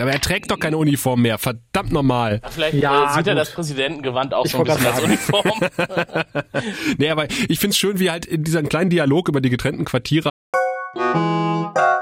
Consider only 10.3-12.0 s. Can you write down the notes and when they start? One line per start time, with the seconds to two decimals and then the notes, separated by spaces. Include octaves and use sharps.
10.54 C5 F#5 C#6
10.96 B2 F4
11.14 E3 G#3
11.76 F#4 C5 C#5 D#5 F5 G5